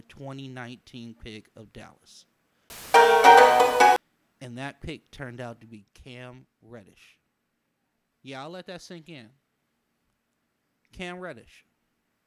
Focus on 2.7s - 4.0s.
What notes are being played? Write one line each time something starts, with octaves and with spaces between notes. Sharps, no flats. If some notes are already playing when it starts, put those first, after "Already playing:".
A3 A#4 G5
F#3 F#4 A#4 G5
B2 B4
B4
F#4 B4 G#5